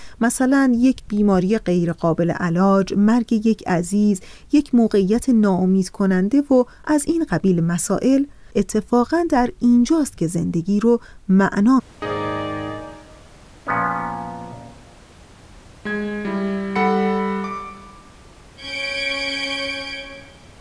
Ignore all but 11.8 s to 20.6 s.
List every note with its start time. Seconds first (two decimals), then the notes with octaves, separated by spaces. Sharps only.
12.02 D#2 G#2 D#3 D#4 G#4 D5 D#5
13.67 A#2 F3 B3 C#4
15.85 G#3 G#6
16.25 G3 E4
16.75 G3 A4 F#5 B5 C#7
17.44 D6
18.61 C#4 G6 G#6 C#7 D7